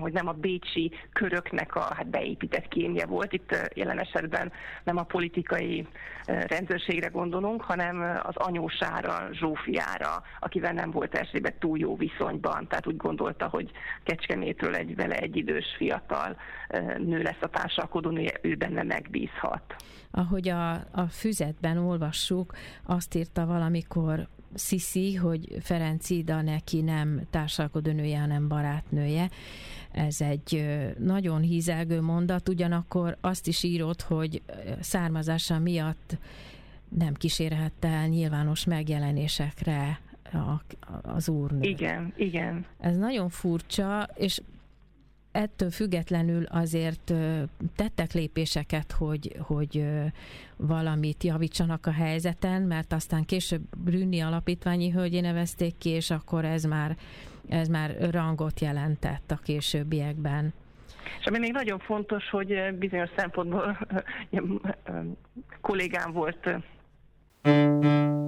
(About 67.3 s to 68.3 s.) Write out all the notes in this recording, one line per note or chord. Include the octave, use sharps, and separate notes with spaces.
D3
D3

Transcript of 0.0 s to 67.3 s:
hogy nem a bécsi köröknek a hát beépített kémje volt, itt jelen esetben nem a politikai rendőrségre gondolunk, hanem az anyósára, Zsófiára, akivel nem volt Erzsébet túl jó viszonyban, tehát úgy gondolta, hogy Kecskemétről egy vele egy idős fiatal nő lesz a társalkodónője, ő benne megbízhat. Ahogy a, a füzetben olvassuk, azt írta valamikor Sisi, hogy Ferenc Ida neki nem társalkodónője, hanem barátnője. Ez egy nagyon hízelgő mondat, ugyanakkor azt is írott, hogy származása miatt nem kísérhette el nyilvános megjelenésekre az úrnő. Igen, igen. Ez nagyon furcsa, és ettől függetlenül azért tettek lépéseket, hogy, hogy valamit javítsanak a helyzeten, mert aztán később Brünni alapítványi hölgyé nevezték ki, és akkor ez már, ez már rangot jelentett a későbbiekben. És ami még nagyon fontos, hogy bizonyos szempontból kollégám volt